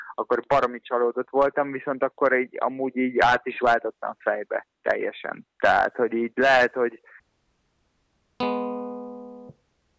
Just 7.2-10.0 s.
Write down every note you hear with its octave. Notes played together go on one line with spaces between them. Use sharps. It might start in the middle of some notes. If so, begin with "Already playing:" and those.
G#3 B3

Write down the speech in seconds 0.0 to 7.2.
akkor baromi csalódott voltam, viszont akkor így, amúgy így át is váltottam fejbe teljesen. Tehát, hogy így lehet, hogy